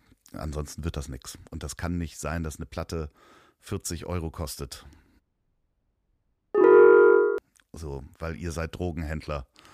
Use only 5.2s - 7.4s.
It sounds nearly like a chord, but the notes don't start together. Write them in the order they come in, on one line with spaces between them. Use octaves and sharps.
G#4 F#4 E4 A#4